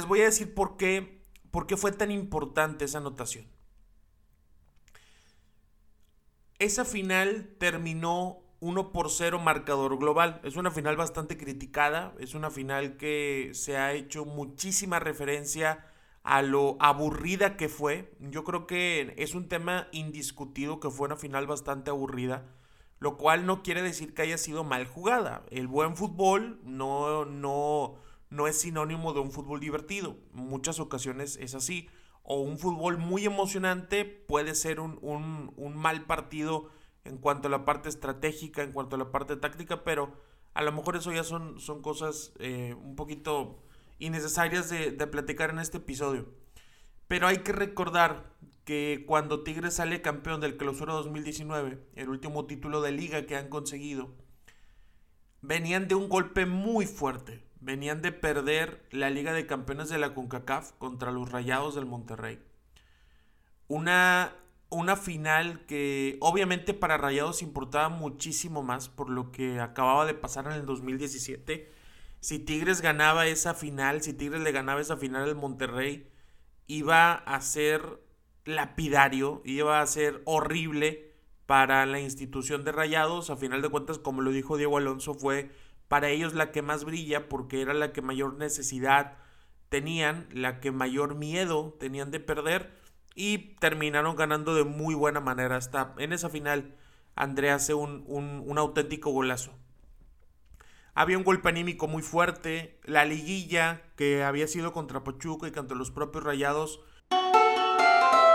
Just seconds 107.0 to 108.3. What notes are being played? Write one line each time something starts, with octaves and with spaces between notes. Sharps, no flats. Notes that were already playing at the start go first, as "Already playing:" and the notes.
F#4
A4
F#4
G4 F5
C5
E5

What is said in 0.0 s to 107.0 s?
voy a decir por qué, por qué fue tan importante esa anotación. Esa final terminó 1 por 0 marcador global. Es una final bastante criticada, es una final que se ha hecho muchísima referencia a lo aburrida que fue. Yo creo que es un tema indiscutido que fue una final bastante aburrida, lo cual no quiere decir que haya sido mal jugada. El buen fútbol no, no, no es sinónimo de un fútbol divertido. Muchas ocasiones es así. O un fútbol muy emocionante puede ser un, mal partido en cuanto a la parte estratégica, en cuanto a la parte táctica, pero a lo mejor eso ya son, son cosas eh, un poquito innecesarias de, de platicar en este episodio. Pero hay que recordar que cuando Tigres sale campeón del Clausura 2019, el último título de liga que han conseguido, venían de un golpe muy fuerte. Venían de perder la Liga de Campeones de la CONCACAF contra los Rayados del Monterrey. Una, una final que obviamente para Rayados importaba muchísimo más por lo que acababa de pasar en el 2017 si Tigres ganaba esa final, si Tigres le ganaba esa final al Monterrey, iba a ser lapidario, iba a ser horrible para la institución de Rayados. A final de cuentas, como lo dijo Diego Alonso, fue para ellos la que más brilla porque era la que mayor necesidad tenían, la que mayor miedo tenían de perder y terminaron ganando de muy buena manera. Hasta en esa final, André hace un, un auténtico golazo. Había un golpe anímico muy fuerte. La liguilla que había sido contra Pachuca y contra los propios Rayados,